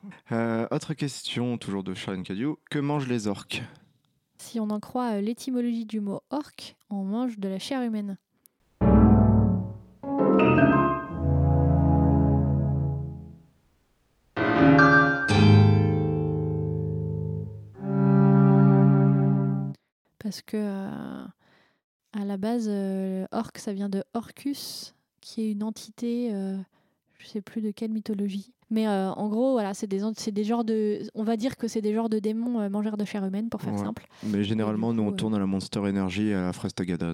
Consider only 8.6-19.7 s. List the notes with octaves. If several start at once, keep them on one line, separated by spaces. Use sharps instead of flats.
C2 G#2 B2 F#3 G3 A3
C#4
G3 C4 D#4 F4 A4
F1 B2 A#3 D#4 D#6 E7
C#2 F3 D4 E5 G6
C6
E2 C#3 E3 G#3
A#1 A2
D#2 A#2 C#3
D6 F6 G6
D#2 G#2 A4 G5
C#3 G3